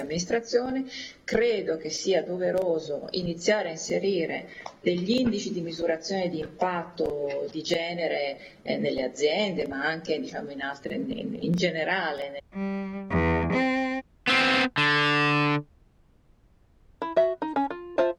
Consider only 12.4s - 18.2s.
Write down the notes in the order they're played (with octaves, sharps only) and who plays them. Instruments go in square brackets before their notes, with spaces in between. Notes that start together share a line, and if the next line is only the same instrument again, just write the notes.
[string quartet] G3
E2
C4
[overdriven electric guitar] B3 C4
D3
[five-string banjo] E4
F#4 E5
D#4
C#4
F4
F4 C5 E5 A5